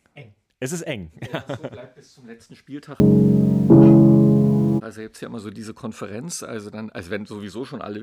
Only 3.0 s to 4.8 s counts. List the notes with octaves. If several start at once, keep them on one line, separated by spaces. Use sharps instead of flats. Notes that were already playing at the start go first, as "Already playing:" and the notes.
Already playing: F#2 C#3 G#3 D#4
C#3 E3 G#3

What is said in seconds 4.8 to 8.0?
Also gibt es ja immer so diese Konferenz, also dann, also wenn sowieso schon alle